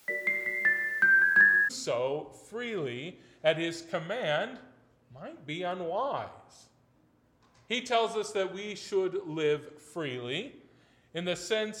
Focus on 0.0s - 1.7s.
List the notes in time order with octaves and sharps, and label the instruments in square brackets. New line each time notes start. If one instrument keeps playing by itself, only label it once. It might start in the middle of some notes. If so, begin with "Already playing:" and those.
[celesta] F#4 A#4 D5 B6
C7
B6
A6
G6
G#6
G#6
A6